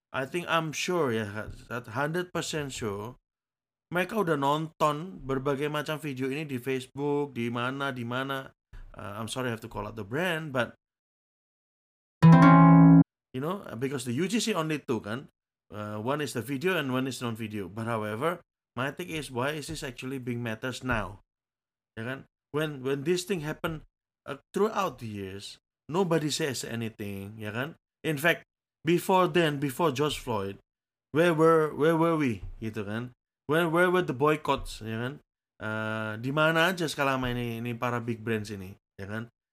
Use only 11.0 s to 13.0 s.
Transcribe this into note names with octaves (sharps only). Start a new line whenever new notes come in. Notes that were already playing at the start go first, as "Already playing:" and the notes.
E3
C4
C#4